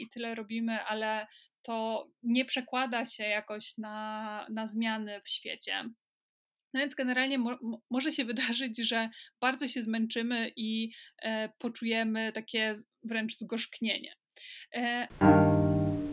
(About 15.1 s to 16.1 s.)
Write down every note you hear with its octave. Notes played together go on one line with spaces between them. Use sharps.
G2 D#3 A#3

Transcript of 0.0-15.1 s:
i tyle robimy, ale to nie przekłada się jakoś na, na zmiany w świecie. No więc generalnie mo może się wydarzyć, że bardzo się zmęczymy i e, poczujemy takie wręcz zgorzknienie. E,